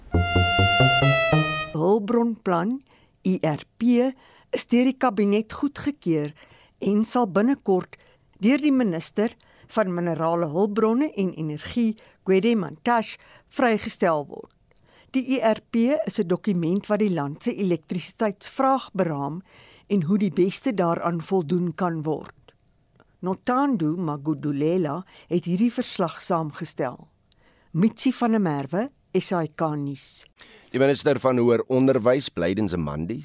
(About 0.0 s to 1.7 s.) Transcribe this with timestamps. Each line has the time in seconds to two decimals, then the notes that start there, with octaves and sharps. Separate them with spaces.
0.14 F2 F5
0.36 F#2
0.59 G2
0.80 C3
1.02 C#3 E5
1.32 D#3 D#5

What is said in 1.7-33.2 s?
hulpbronplan IRP is deur die kabinet goedgekeur en sal binnekort deur die minister van minerale hulpbronne en energie, Gwede Mantashe, vrygestel word. Die IRP is 'n dokument wat die land se elektrisiteitsvraag beraam en hoe die beste daaraan voldoen kan word. Notando Magudulela het hierdie verslag saamgestel. Mitsi van der Merwe, SAK nuus. Die minister van hoër onderwys, Blyden Zamandi,